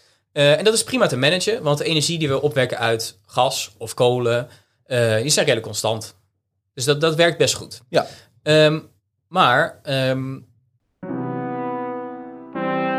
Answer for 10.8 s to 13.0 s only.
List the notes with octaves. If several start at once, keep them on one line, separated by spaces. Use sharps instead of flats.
F#3
C3 E3 B3
E3 G3 C4